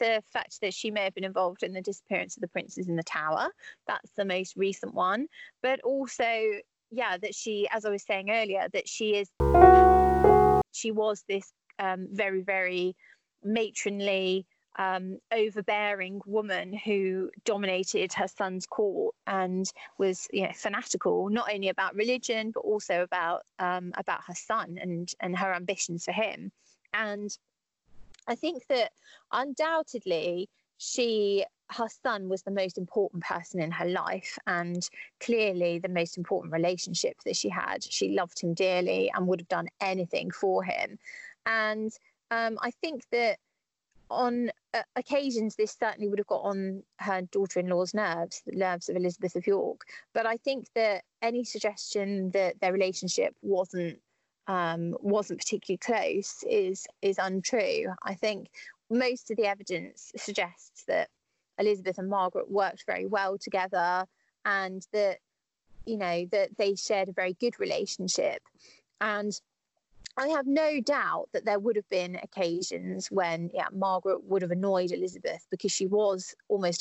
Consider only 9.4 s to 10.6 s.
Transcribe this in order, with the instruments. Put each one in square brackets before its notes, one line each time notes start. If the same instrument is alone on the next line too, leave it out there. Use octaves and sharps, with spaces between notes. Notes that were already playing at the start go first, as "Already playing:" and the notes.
Already playing: [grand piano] C#2
[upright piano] F4
F#4
G#4
F#4